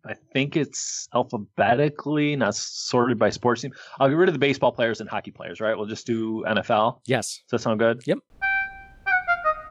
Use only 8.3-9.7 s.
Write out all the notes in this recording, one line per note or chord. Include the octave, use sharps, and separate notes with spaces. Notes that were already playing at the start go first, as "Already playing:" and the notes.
G5
G5
F#5
F5
D#5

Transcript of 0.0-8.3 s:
I think it's alphabetically, not sorted by sports team. I'll get rid of the baseball players and hockey players, right? We'll just do NFL. Yes. Does that sound good? Yep.